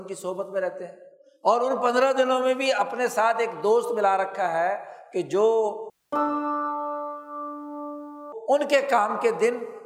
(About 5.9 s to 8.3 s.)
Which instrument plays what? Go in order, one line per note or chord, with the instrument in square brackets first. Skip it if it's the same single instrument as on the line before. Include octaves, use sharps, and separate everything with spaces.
[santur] D4 E6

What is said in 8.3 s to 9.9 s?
ان کے کام کے دن